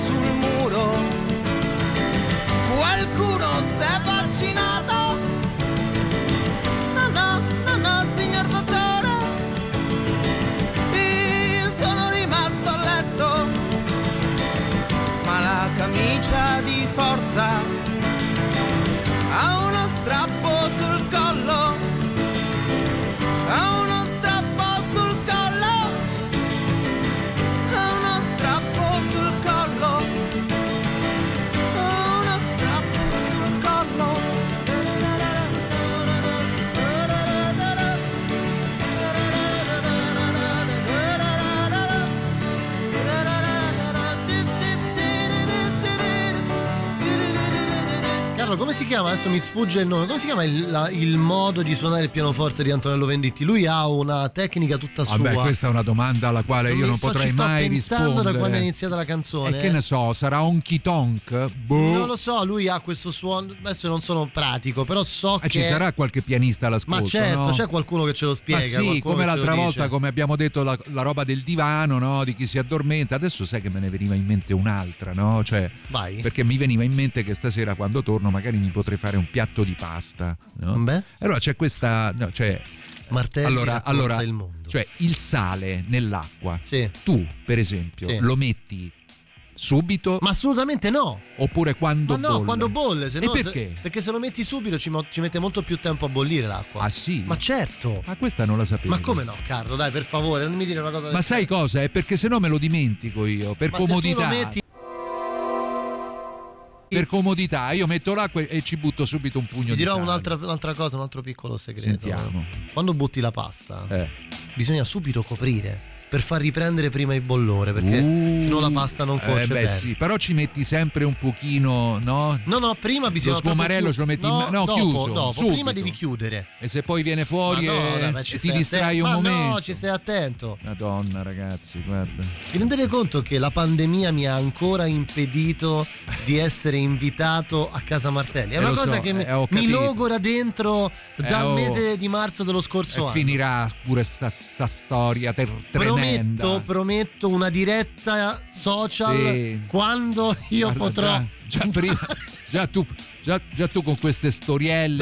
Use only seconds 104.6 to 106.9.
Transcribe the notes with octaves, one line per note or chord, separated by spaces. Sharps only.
B3 F4 G4 C5 D#5 E5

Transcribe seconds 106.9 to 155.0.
Per comodità. Io metto l'acqua e ci butto subito un pugno Ti di dirò un'altra, un'altra cosa, un altro piccolo segreto. Sentiamo. Quando butti la pasta, Eh. bisogna subito coprire per far riprendere prima il bollore, perché Uh. se no la pasta non Eh, cuoce beh, bene. sì, però ci metti sempre un pochino, no? No, no, prima bisogna Lo sfumarello proprio ce lo metti in no, ma- no, dopo, chiuso, dopo, subito. prima devi chiudere. E se poi viene fuori no, e dai, ti distrai un. Ma momento. no, ci stai attento. Madonna, ragazzi, guarda. Vi rendete conto che la pandemia mi ha ancora impedito di essere invitato a casa Martelli? È Eh, una cosa so, che mi, eh, mi logora dentro dal oh. mese di marzo dello scorso anno. finirà pure sta, sta storia ter- tremenda. Prometto, prometto una diretta social Sì. quando io Guarda, potrò. Già, già prima, già tu, già, già tu con queste storielle